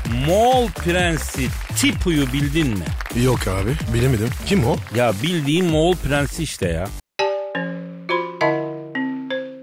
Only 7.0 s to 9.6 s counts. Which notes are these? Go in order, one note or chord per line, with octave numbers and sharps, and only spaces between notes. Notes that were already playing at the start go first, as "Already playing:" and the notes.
G4 D5 G#5 A5
F3 C#4 B4
F4 F#4 C5 B5 C6
D3 E4 D#5 E5 F#5 A5
C4
C5